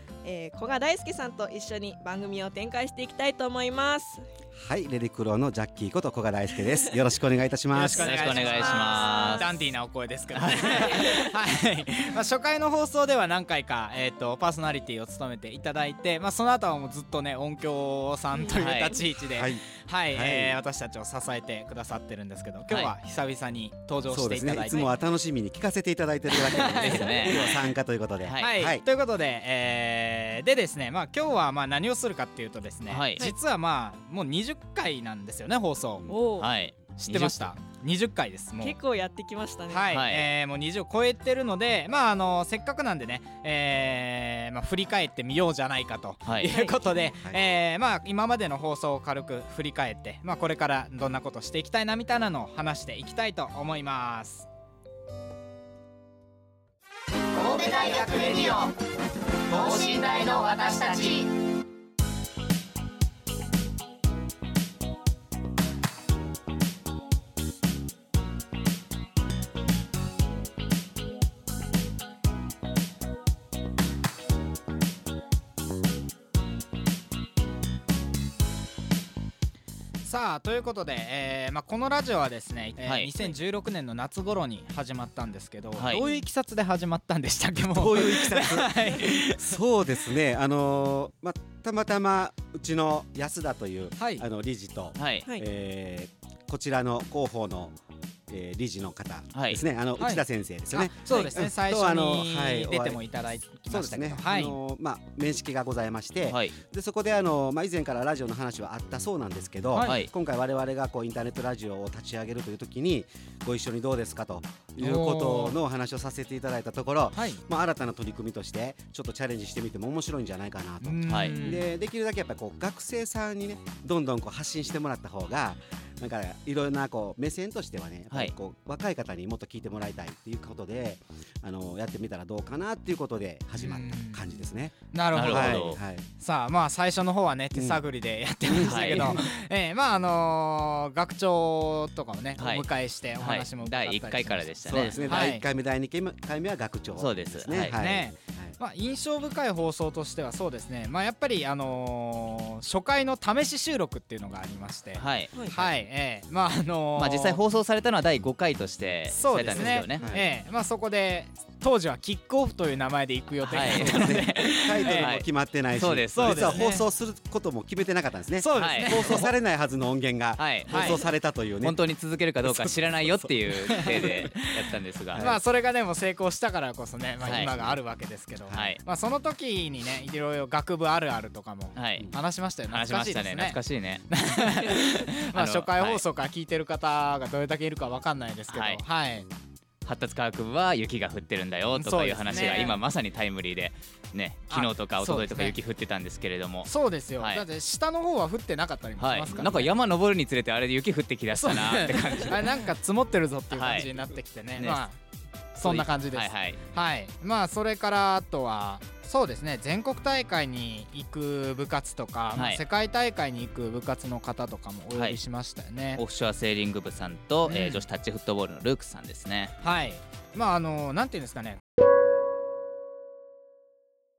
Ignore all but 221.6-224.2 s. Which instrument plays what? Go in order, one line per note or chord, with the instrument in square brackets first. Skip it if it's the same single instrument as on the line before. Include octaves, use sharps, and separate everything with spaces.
[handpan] B4 C#5